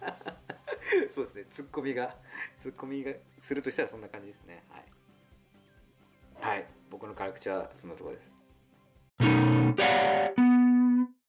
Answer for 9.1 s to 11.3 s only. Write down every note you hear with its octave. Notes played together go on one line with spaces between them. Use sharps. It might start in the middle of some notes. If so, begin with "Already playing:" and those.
B2 A3 C#4 D#4
G4 C#5 D5 F5 F#5
B3